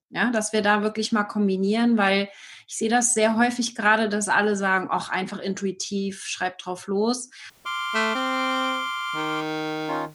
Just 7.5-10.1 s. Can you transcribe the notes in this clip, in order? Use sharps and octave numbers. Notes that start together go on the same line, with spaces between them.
C6 D6 F6
A3
C4
D#3
C#4 D#4 F4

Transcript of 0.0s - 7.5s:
Ja, dass wir da wirklich mal kombinieren, weil ich sehe das sehr häufig gerade, dass alle sagen, auch einfach intuitiv, schreib drauf los.